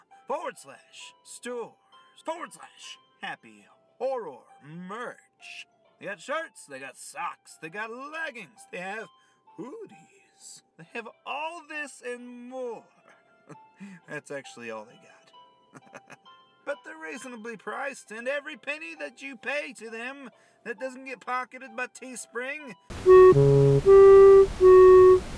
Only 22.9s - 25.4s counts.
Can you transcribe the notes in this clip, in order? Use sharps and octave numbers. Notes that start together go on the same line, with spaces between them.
F#4
C#3
G4
F#4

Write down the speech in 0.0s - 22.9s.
forward slash stores forward slash happy horror merch. They got shirts, they got socks, they got leggings, they have hoodies. They have all this and more. That's actually all they got. but they're reasonably priced, and every penny that you pay to them that doesn't get pocketed by Teespring